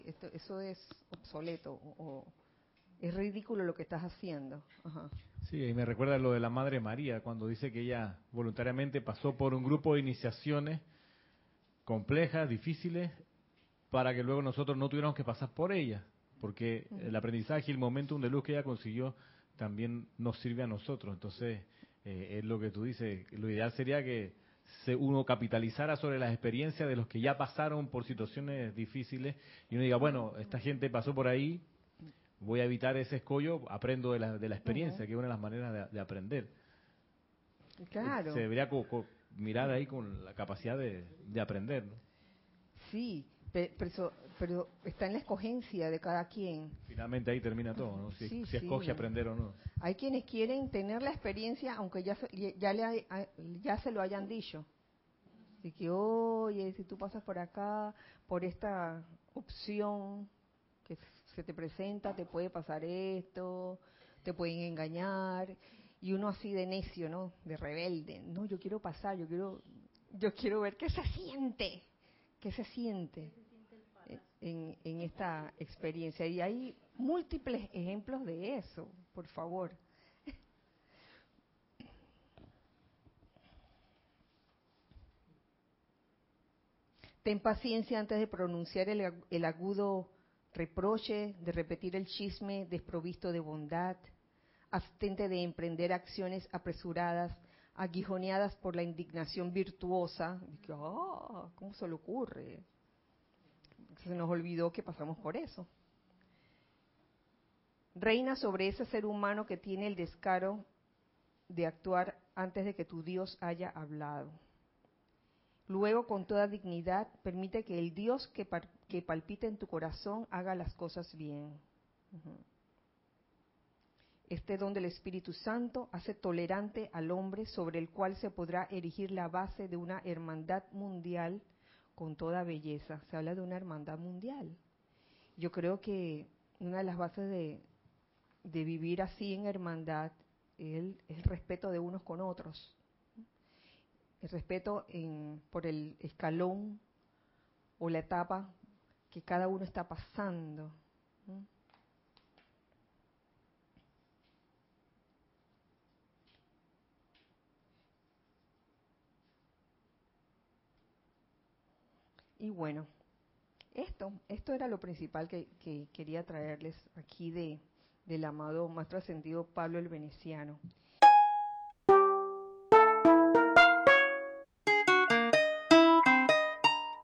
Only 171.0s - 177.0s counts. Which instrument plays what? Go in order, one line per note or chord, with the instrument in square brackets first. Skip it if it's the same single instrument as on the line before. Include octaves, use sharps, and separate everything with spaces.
[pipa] G#5
[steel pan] G4
A4
E4
A#4
F5
C#5
[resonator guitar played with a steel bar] G#4
F#4
A#3
D#5
E4
C4
D#5
A#5